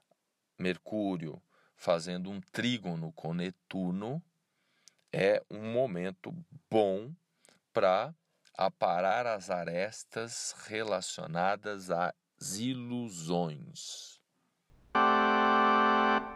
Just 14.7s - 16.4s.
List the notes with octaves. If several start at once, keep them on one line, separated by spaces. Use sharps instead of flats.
A3 C4 G4 D5 F#5